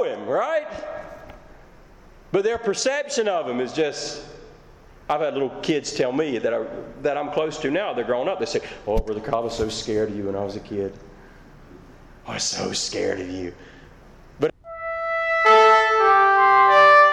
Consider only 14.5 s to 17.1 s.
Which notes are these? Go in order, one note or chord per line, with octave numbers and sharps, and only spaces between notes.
E5
A4
G4
C6
D5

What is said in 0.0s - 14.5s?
him, right? But their perception of him is just I've had little kids tell me that, I, that I'm close to now. They're grown up. They say, Oh, Brother Kyle, I was so scared of you when I was a kid. I was so scared of you. But